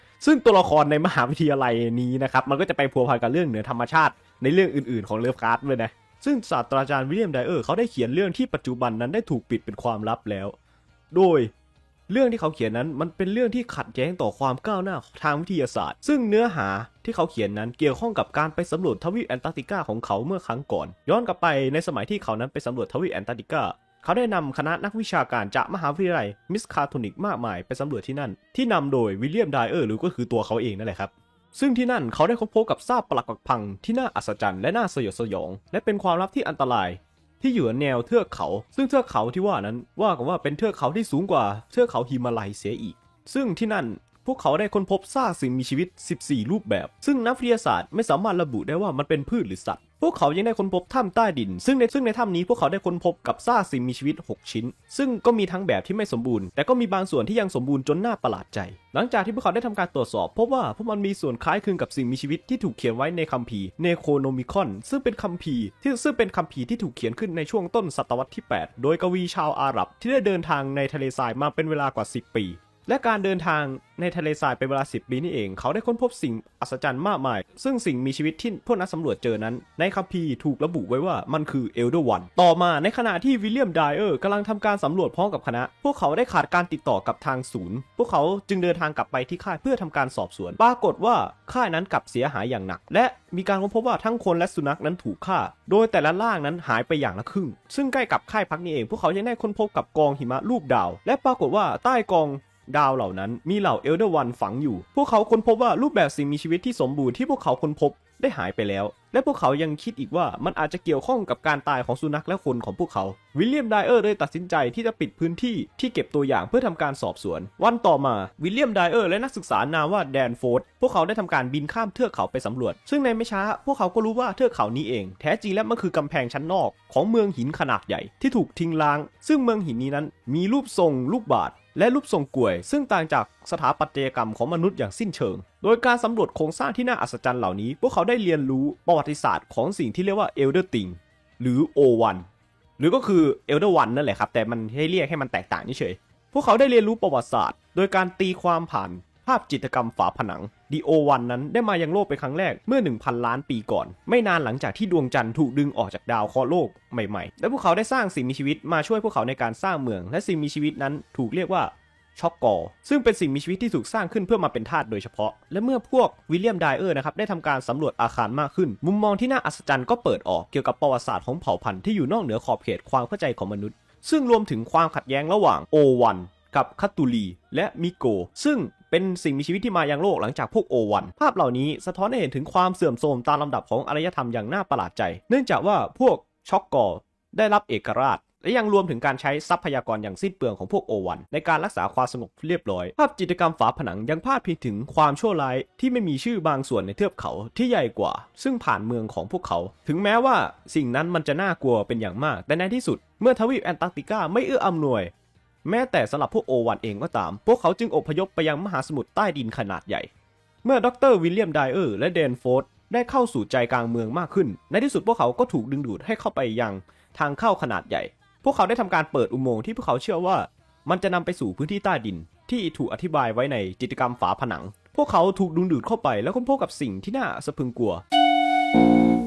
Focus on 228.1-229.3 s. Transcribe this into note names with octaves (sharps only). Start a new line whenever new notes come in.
D4 F5 F#5 F#7
A#1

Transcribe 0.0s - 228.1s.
ซึ่งตัวละครในมหาวิทยาลัยนี้นะครับ มันก็จะไปพัวพันกับเรื่องเหนือธรรมชาติ ในเรื่องอื่นๆของ Lovecraft เลยนะ ซึ่งศาสตราจารย์ William Dyer เขาได้เขียนเรื่องที่ปัจจุบันนั้นได้ถูกปิดเป็นความลับแล้ว โดยเรื่องที่เขาเขียนนั้นมันเป็นเรื่องที่ขัดแย้งต่อความก้าวหน้าทางวิทยาศาสตร์ ซึ่งเนื้อหาที่เขาเขียนนั้นเกี่ยวข้องกับการไปสำรวจทวีปแอนตาร์กติกาของเขาเมื่อครั้งก่อน ย้อนกลับไปในสมัยที่เขานั้นไปสำรวจทวีปแอนตาร์กติกาเขาได้นำคณะนักวิชาการจากมหาวิทยาลัยมิสคาโทนิกมากมายไปสำรวจที่นั่น ที่นำโดยวิลเลียมไดเออร์หรือก็คือตัวเขาเองนั่นแหละครับซึ่งที่นั่นเขาได้ค้นพบกับซากปรักหักพังที่น่าอัศจรรย์และน่าสยดสยอง และเป็นความลับที่อันตรายที่อยู่แนวเทือกเขา ซึ่งเทือกเขาที่ว่านั้นว่ากันว่าเป็นเทือกเขาที่สูงกว่าเทือกเขาฮิมาลัยเสียอีกซึ่งที่นั่นพวกเขาได้ค้นพบซากสิ่งมีชีวิต 14 รูปแบบ ซึ่งนักวิทยาศาสตร์ไม่สามารถระบุได้ว่ามันเป็นพืชหรือสัตว์ พวกเขายังได้ค้นพบถ้ำใต้ดิน ซึ่งในซึ่งในถ้ำนี้พวกเขาได้ค้นพบกับซากสิ่งมีชีวิต 6 ชิ้น ซึ่งก็มีทั้งแบบที่ไม่สมบูรณ์ แต่ก็มีบางส่วนที่ยังสมบูรณ์จนน่าประหลาดใจ หลังจากที่พวกเขาได้ทำการตรวจสอบพบว่าพวกมันมีส่วนคล้ายคลึงกับสิ่งมีชีวิตที่ถูกเขียนไว้ในคัมภีร์เนโครโนมิคอนซึ่งเป็นคัมภีร์ที่ซึ่งเป็นคัมภีร์ที่ถูกเขียนขึ้นในช่วงต้นศตวรรษที่ 8 โดยกวีชาวอาหรับที่ได้เดินทางในทะเลทรายมาเป็นเวลากว่า 10 ปี และการเดินทาง ในทะเลทรายเป็นเวลา 10 ปีนี่เอง เขาได้ค้นพบสิ่งอัศจรรย์มากมาย ซึ่งสิ่งมีชีวิตที่พวกนักสำรวจเจอนั้น ในคัมภีร์ถูกระบุไว้ว่ามันคือ Elder One ต่อมาในขณะที่วิลเลียมไดเออร์กำลังทำการสำรวจพร้อมกับคณะ พวกเขาได้ขาดการติดต่อกับทางศูนย์ พวกเขาจึงเดินทางกลับไปที่ค่ายเพื่อทำการสอบสวน ปรากฏว่า ค่ายนั้นกลับเสียหายอย่างหนัก และมีการค้นพบว่าทั้งคนและสุนัขนั้นถูกฆ่าโดยแต่ละล่างนั้นหายไปอย่างละครึ่ง ซึ่งใกล้กับค่ายพักนี้เอง พวกเขายังได้ค้นพบกับกองหิมะรูปดาว และปรากฏว่าใต้กองดาวเหล่านั้นมีเหล่าเอลเดอร์วันฝังอยู่ พวกเขาค้นพบว่ารูปแบบสิ่งมีชีวิตที่สมบูรณ์ที่พวกเขาค้นพบได้หายไปแล้ว และพวกเขายังคิดอีกว่ามันอาจจะเกี่ยวข้องกับการตายของสุนัขและคนของพวกเขา วิลเลียมไดเออร์เลยตัดสินใจที่จะปิดพื้นที่ที่เก็บตัวอย่างเพื่อทำการสอบสวน วันต่อมาวิลเลียมไดเออร์และนักศึกษานามว่าแดนฟอร์ธพวกเขาได้ทำการบินข้ามเทือกเขาไปสำรวจ ซึ่งในไม่ช้าพวกเขาก็รู้ว่าเทือกเขานี้เอง แท้จริงแล้วมันคือกำแพงชั้นนอก ของเมืองหินขนาดใหญ่ที่ถูกทิ้งร้าง ซึ่งเมืองหินนี้นั้นมีรูปทรงลูกบาศก์ และรูปทรงกรวย ซึ่งต่างจากสถาปัตยกรรมของมนุษย์อย่างสิ้นเชิง โดยการสำรวจโครงสร้างที่น่าอัศจรรย์เหล่านี้ พวกเขาได้เรียนรู้ประวัติศาสตร์ของสิ่งที่เรียกว่า Elder Thing หรือ Old One หรือก็คือ Elder One นั่นแหละครับ แต่มันให้เรียกให้มันแตกต่างเฉย พวกเขาได้เรียนรู้ประวัติศาสตร์ โดยการตีความผ่านภาพจิตรกรรมฝาผนัง ดีโอวันนั้นได้มายังโลกเป็นครั้งแรกเมื่อ 1,000 ล้านปีก่อน ไม่นานหลังจากที่ดวงจันทร์ถูกดึงออกจากดาวเคราะห์โลกใหม่ๆ และพวกเขาได้สร้างสิ่งมีชีวิตมาช่วยพวกเขาในการสร้างเมือง และสิ่งมีชีวิตนั้นถูกเรียกว่า ช็อกกอซึ่งเป็นสิ่งมีชีวิตที่ถูกสร้างขึ้นเพื่อมาเป็นทาสโดยเฉพาะ และเมื่อพวกวิลเลียมไดเออร์นะครับได้ทำการสำรวจอาคารมากขึ้น มุมมองที่น่าอัศจรรย์ก็เปิดออกเกี่ยวกับประวัติศาสตร์ของเผ่าพันธุ์ที่อยู่นอกเหนือขอบเขตความเข้าใจของมนุษย์ซึ่งรวมถึงความขัดแย้งระหว่างโอวันกับคัตตูลีและมิโกซึ่งเป็นสิ่งมีชีวิตที่มายังโลกหลังจากพวกโอวัน ภาพเหล่านี้สะท้อนให้เห็นถึงความเสื่อมโทรมตามลำดับของอารยธรรมอย่างน่าประหลาดใจ เนื่องจากว่าพวกช็อกกอร์ได้รับเอกราชและยังรวมถึงการใช้ทรัพยากรอย่างสิ้นเปลืองของพวกโอวัน ในการรักษาความสงบเรียบร้อย ภาพจิตรกรรมฝาผนังยังพาดพิงถึงความชั่วร้ายที่ไม่มีชื่อบางส่วนในเทือกเขาที่ใหญ่กว่าซึ่งผ่านเมืองของพวกเขา ถึงแม้ว่าสิ่งนั้นมันจะน่ากลัวเป็นอย่างมาก แต่ในที่สุด เมื่อทวีปแอนตาร์กติกาไม่เอื้ออำนวยแม้แต่สำหรับพวกโอวันเองก็ตาม พวกเขาจึงอพยพไปยังมหาสมุทรใต้ดินขนาดใหญ่เมื่อดรวิลเลียมไดเออร์และแดนฟอร์ธได้เข้าสู่ใจกลางเมืองมากขึ้น ในที่สุดพวกเขาก็ถูกดึงดูดให้เข้าไปยังทางเข้าขนาดใหญ่พวกเขาได้ทำการเปิดอุโมงค์ที่พวกเขาเชื่อว่ามันจะนำไปสู่พื้นที่ใต้ดินที่ถูกอธิบายไว้ในจิตรกรรมฝาผนังพวกเขาถูกดึงดูดเข้าไปแล้วค้นพบกับสิ่งที่น่าสะพรึงกลัว